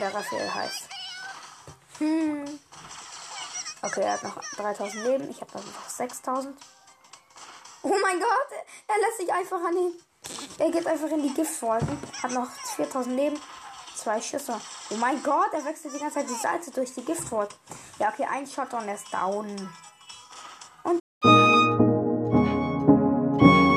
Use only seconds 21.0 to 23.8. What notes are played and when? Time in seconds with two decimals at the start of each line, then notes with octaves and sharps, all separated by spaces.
21.24 A#2 G#3 D#4 D#6
21.79 A#2 G#3 D#4
22.32 E2 C#3 G#3 C#4 C#6
22.87 E2 C#3 G#3 C#4
23.41 D#2 C#3 F#3 C#4 C#6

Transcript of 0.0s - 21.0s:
der Raphael heißt. Hm. Okay, er hat noch 3000 Leben. Ich habe noch 6000. Oh mein Gott, er lässt sich einfach an den. Er geht einfach in die Giftwolken. Hat noch 4000 Leben. Zwei Schüsse. Oh mein Gott, er wechselt die ganze Zeit die Seite durch die Giftwolke. Ja, okay, ein Shot und er ist down. Und